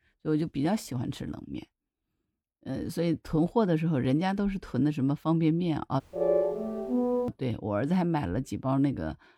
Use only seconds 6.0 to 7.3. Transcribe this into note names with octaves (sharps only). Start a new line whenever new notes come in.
F3 F#4 G#4 A4 C#5 D5
A3 G4
B3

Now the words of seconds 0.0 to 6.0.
所以我就比较喜欢吃冷面。呃，所以囤货的时候，人家都是囤的什么方便面啊？